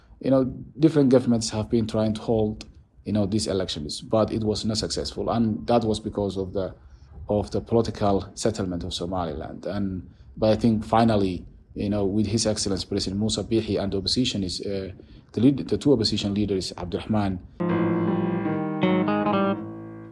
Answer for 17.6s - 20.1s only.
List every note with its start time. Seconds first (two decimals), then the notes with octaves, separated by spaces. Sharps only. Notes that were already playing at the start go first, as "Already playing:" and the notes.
Already playing: G#2 F3
17.69 A1
18.07 G3
18.45 D#3
18.83 G#2 F#3
19.08 G#3
19.21 A1
19.26 G#3
19.33 G3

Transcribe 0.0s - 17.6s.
you know, different governments have been trying to hold, you know, these elections, but it was not successful, and that was because of the of the political settlement of Somaliland. And but I think finally, you know, with His Excellency President Musa Bihi and the opposition is uh, the lead, the two opposition leaders, Abdurrahman